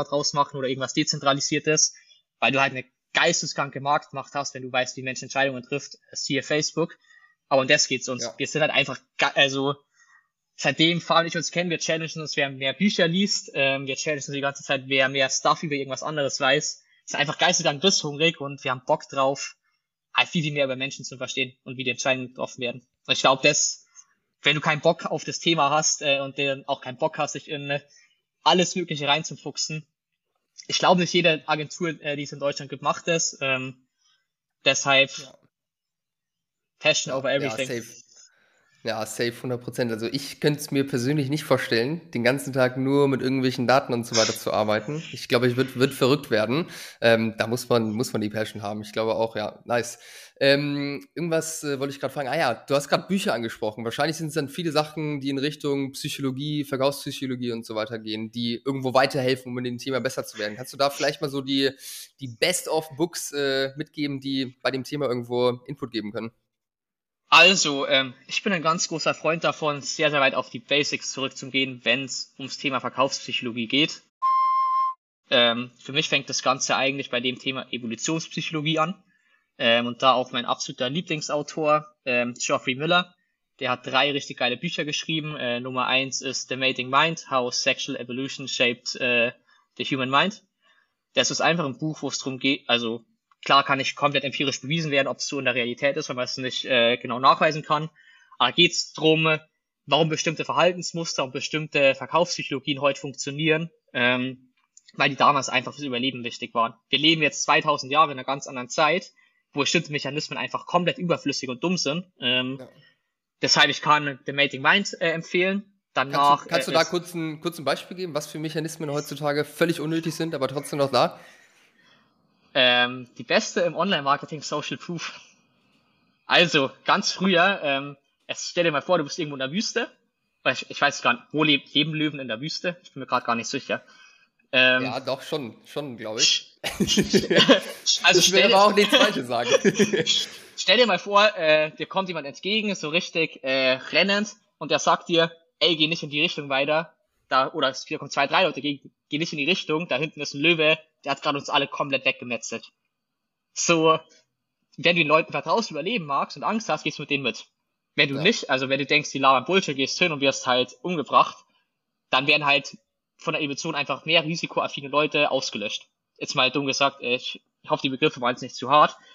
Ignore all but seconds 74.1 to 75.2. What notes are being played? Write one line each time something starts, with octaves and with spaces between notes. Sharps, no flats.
C6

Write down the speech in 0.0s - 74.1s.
draus machen oder irgendwas dezentralisiertes, weil du halt eine geisteskranke Marktmacht hast, wenn du weißt, wie Menschen Entscheidungen trifft, siehe Facebook. Aber um das geht's uns. Ja. Wir sind halt einfach, also seitdem Fabi ich uns kennen, wir challengen uns, wer mehr Bücher liest, ähm, wir challengen uns die ganze Zeit, wer mehr Stuff über irgendwas anderes weiß sind einfach geisteskrank bisshungrig und wir haben Bock drauf, halt viel, viel mehr über Menschen zu verstehen und wie die Entscheidungen getroffen werden. Und ich glaube, das, wenn du keinen Bock auf das Thema hast äh, und dann auch keinen Bock hast, dich in äh, alles Mögliche reinzufuchsen, ich glaube nicht jede Agentur, äh, die es in Deutschland gibt, macht das. Ähm, deshalb ja. Passion over everything. Ja, safe. Ja, safe 100%. Also ich könnte es mir persönlich nicht vorstellen, den ganzen Tag nur mit irgendwelchen Daten und so weiter zu arbeiten. Ich glaube, ich würde würd verrückt werden. Ähm, da muss man, muss man die Passion haben. Ich glaube auch, ja, nice. Ähm, irgendwas äh, wollte ich gerade fragen. Ah ja, du hast gerade Bücher angesprochen. Wahrscheinlich sind es dann viele Sachen, die in Richtung Psychologie, Verkaufspsychologie und so weiter gehen, die irgendwo weiterhelfen, um in dem Thema besser zu werden. Kannst du da vielleicht mal so die, die Best-of-Books äh, mitgeben, die bei dem Thema irgendwo Input geben können? Also, ähm, ich bin ein ganz großer Freund davon, sehr, sehr weit auf die Basics zurückzugehen, wenn es ums Thema Verkaufspsychologie geht.